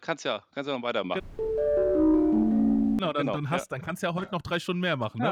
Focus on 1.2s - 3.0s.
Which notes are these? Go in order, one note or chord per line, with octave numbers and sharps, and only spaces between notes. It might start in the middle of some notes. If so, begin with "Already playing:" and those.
A4
D5
F#4
D#4
F4
A3
C#4
A3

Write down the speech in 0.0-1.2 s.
Kannst ja, kannst ja noch weitermachen.